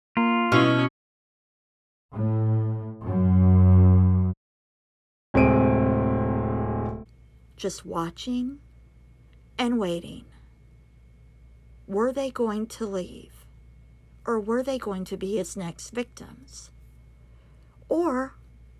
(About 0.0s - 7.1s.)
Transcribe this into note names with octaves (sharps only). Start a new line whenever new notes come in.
A#3 F4
B2 C#4 E4 F6
A2
F#2
D1 C3 G#3 C4 D7 D#7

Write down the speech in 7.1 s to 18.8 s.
just watching and waiting. Were they going to leave? Or were they going to be his next victims? Or